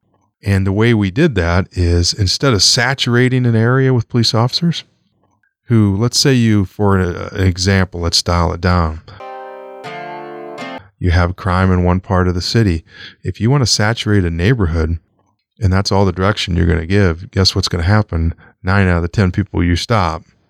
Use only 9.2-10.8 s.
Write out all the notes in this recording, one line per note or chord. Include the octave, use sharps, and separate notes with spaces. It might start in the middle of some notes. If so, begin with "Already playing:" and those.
Already playing: G3 C4 D#4
D3 F3 A3
F3 A3 C4